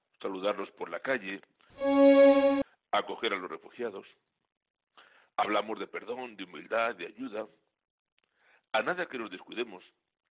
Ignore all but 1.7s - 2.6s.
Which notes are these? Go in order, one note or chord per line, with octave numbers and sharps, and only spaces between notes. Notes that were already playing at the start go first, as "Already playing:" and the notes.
C#4 C#5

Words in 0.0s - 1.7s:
saludarlos por la calle,